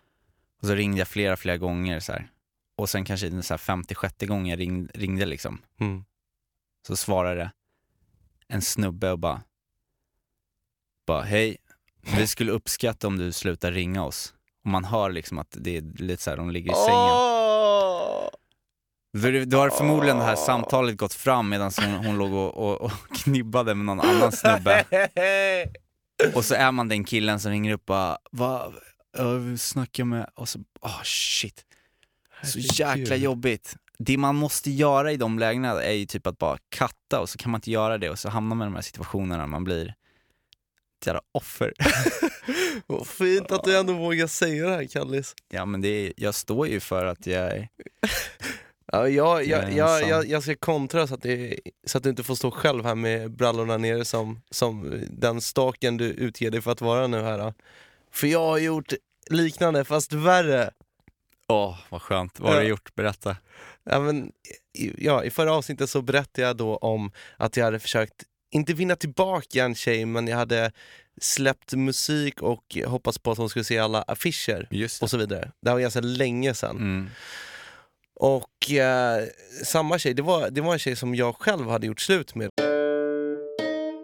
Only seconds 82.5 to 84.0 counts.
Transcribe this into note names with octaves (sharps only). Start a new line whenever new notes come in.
D3
D#4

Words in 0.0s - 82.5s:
Och så ringde jag flera, flera gånger så här. Och sen kanske den så här 56 gången jag ring, ringde liksom, Mm. så svarade en snubbe och bara, bara hej, vi skulle uppskatta om du slutar ringa oss. Och man hör liksom att det är lite så här, de ligger i sängen. Åh! Det- då har förmodligen det här samtalet gått fram medan hon, hon låg och, och, och knibbade med någon annan snubbe. Och så är man den killen som ringer upp och bara, vad, jag snackar med, och så, åh shit. Så jäkla jobbigt. Det man måste göra i de lägena är ju typ att bara katta och så kan man inte göra det och så hamnar man i de här situationerna när man blir ett jävla offer. Vad fint att du ändå vågar säga det här Kallis. Ja men det är, jag står ju för att jag är, Ja, jag, jag, jag, jag, jag ska kontra så att, det, så att du inte får stå själv här med brallorna nere som, som den staken du utger dig för att vara nu här. då. För jag har gjort liknande fast värre. åh vad skönt, vad har du gjort? Berätta. Ja, men, i, ja, I förra avsnittet så berättade jag då om att jag hade försökt, inte vinna tillbaka en tjej, men jag hade släppt musik och hoppats på att hon skulle se alla affischer och så vidare. Det här var ganska länge sedan. Mm. Och eh, samma tjej, det var, det var en tjej som jag själv hade gjort slut med